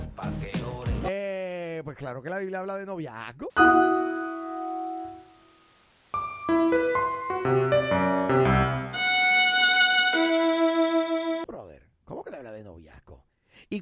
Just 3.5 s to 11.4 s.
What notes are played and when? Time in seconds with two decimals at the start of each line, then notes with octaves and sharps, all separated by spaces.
3.57 E4 F#4 D#6 F#6
6.14 D6
6.49 E4
6.72 B4
6.95 C6
7.30 F#4
7.45 C3
7.72 D5
7.91 F#2
8.29 C3
8.45 C2
8.95 F#5
10.16 E4